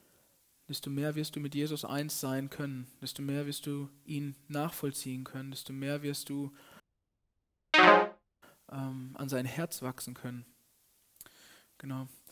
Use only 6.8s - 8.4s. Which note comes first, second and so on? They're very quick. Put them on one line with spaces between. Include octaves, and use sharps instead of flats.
D#4 F#3 F3 G#3